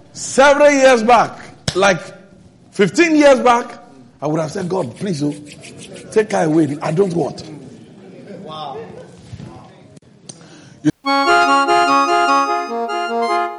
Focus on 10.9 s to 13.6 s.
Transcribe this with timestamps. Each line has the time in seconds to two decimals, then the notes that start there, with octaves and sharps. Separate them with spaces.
11.06 C#4 C#6
11.26 F4 G#4 F6
11.40 D#6
11.47 C#4 F6
11.67 F4 G#4 F6
11.87 C#4 D#6
12.08 F4 G#4 F6
12.28 C#4 D#6
12.48 F4 G#4
12.68 A#3
12.89 F4 G#4 F6
13.09 A#3
13.22 C6
13.29 F4 G#4